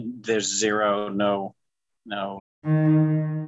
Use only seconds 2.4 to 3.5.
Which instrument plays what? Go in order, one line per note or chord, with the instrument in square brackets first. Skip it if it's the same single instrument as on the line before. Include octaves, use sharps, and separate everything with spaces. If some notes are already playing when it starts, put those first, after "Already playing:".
[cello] D#3